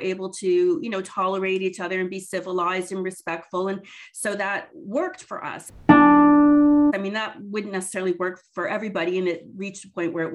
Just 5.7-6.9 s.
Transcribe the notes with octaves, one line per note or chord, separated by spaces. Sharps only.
D4